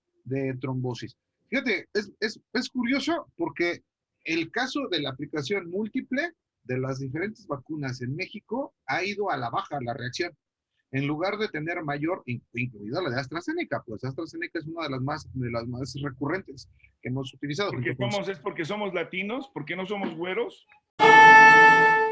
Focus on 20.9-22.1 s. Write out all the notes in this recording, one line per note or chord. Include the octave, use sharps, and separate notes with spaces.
A4